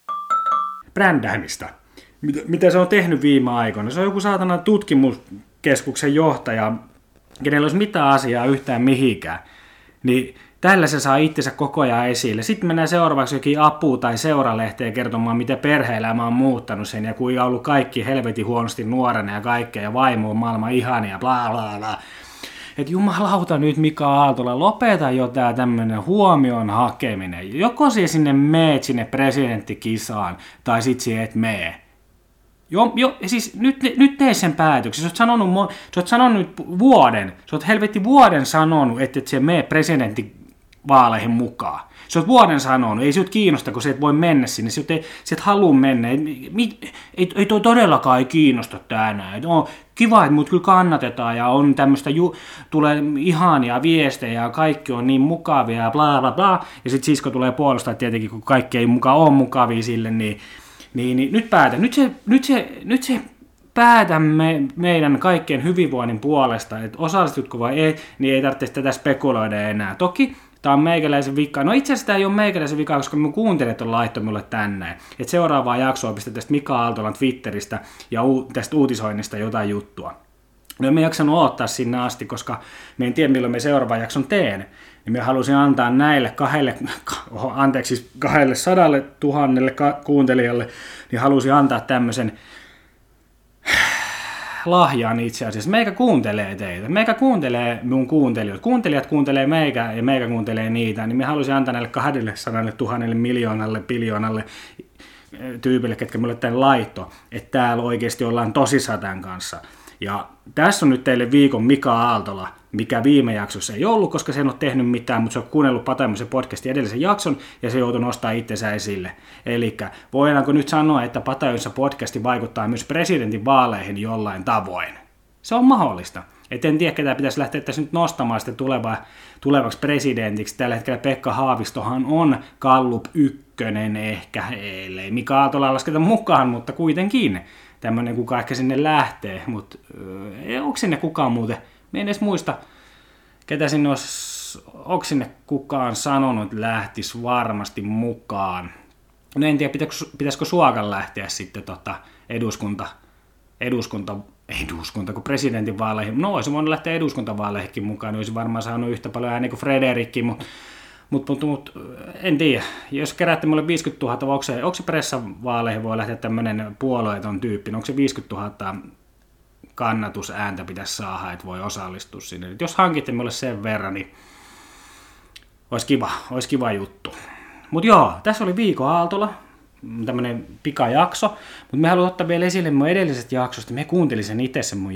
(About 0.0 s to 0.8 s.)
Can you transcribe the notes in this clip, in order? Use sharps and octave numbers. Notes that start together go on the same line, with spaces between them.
D6
E6
E6
D6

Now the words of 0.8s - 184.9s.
brändäämistä, mitä, mitä se on tehnyt viime aikoina. Se on joku saatana tutkimuskeskuksen johtaja, kenellä olisi mitään asiaa yhtään mihinkään. Niin tällä se saa itsensä koko ajan esille. Sitten mennään seuraavaksi jokin apu- tai seuralehteen kertomaan, miten perhe-elämä on muuttanut sen ja kuinka on ollut kaikki helvetin huonosti nuorena ja kaikkea ja vaimo on maailman ihania, bla bla bla että jumalauta nyt Mika Aaltola, lopeta jo tää tämmönen huomion hakeminen. Joko siis sinne meet sinne presidenttikisaan, tai sit siihen et mee. Jo, jo, siis nyt, nyt tee sen päätöksen. Sä oot sanonut, sä oot sanonut nyt vuoden, sä oot helvetti vuoden sanonut, että et se mee presidenttivaaleihin mukaan. Sä oot vuoden sanonut, ei se kiinnosta, kun se et voi mennä sinne, se et, se et halua mennä. Ei, ei, ei, ei toi todellakaan ei kiinnosta tänään. No, kiva, että mut kyllä kannatetaan ja on tämmöistä, tulee ihania viestejä ja kaikki on niin mukavia ja bla bla bla. Ja sitten sisko tulee puolustaa tietenkin, kun kaikki ei mukaan ole mukavia sille, niin, niin, niin nyt päätän. Nyt se, nyt se, nyt se päätämme meidän kaikkien hyvinvoinnin puolesta, että osallistutko vai ei, niin ei tarvitse tätä spekuloida enää. Toki Tämä on meikäläisen vika. No itse asiassa tämä ei ole meikäläisen vika, koska mun kuuntelijat on laittu mulle tänne. Että seuraavaa jaksoa pistetään tästä Mika Aaltolan Twitteristä ja u- tästä uutisoinnista jotain juttua. No en jaksanut odottaa sinne asti, koska me en tiedä milloin me seuraavan jakson teen. Niin me halusin antaa näille kahdelle, anteeksi, siis kahdelle sadalle tuhannelle kuuntelijalle, niin halusin antaa tämmöisen lahjaan itse asiassa. Meikä kuuntelee teitä. Meikä kuuntelee mun kuuntelijoita. Kuuntelijat kuuntelee meikä ja meikä kuuntelee niitä. Niin me halusin antaa näille 200 tuhannelle miljoonalle, biljoonalle eh, tyypille, ketkä mulle tämän laitto, että täällä oikeasti ollaan tosissaan tämän kanssa. Ja tässä on nyt teille viikon Mika Aaltola, mikä viime jaksossa ei ollut, koska se ei ole tehnyt mitään, mutta se on kuunnellut Pataimosen podcastin edellisen jakson ja se joutui nostaa itsensä esille. Eli voidaanko nyt sanoa, että Pataimosen podcasti vaikuttaa myös presidentin vaaleihin jollain tavoin? Se on mahdollista. Et en tiedä, ketä pitäisi lähteä tässä nyt nostamaan sitten tuleva, tulevaksi presidentiksi. Tällä hetkellä Pekka Haavistohan on Kallup 1 ykkönen ehkä, ellei Mika Aaltola lasketa mukaan, mutta kuitenkin tämmöinen, kuka ehkä sinne lähtee, mutta onko sinne kukaan muuten, me en edes muista, ketä sinne olisi, onko sinne kukaan sanonut, että lähtisi varmasti mukaan. No en tiedä, pitäisikö, pitäisikö Suokan lähteä sitten tota eduskunta, eduskunta, eduskunta kuin presidentinvaaleihin. No olisi voinut lähteä eduskuntavaaleihinkin mukaan, niin olisi varmaan saanut yhtä paljon ääniä kuin Frederikki, mutta mutta mut, mut, en tiedä, jos keräätte mulle 50 000, onko se, onko se pressavaaleihin voi lähteä tämmöinen puolueeton tyyppi, onko se 50 000 kannatusääntä pitäisi saada, että voi osallistua sinne. Et jos hankitte mulle sen verran, niin olisi kiva, olisi kiva juttu. Mutta joo, tässä oli viikon Aaltola, tämmöinen pikajakso, mutta me haluan ottaa vielä esille mun edellisestä jaksosta, me kuuntelin sen itse sen mun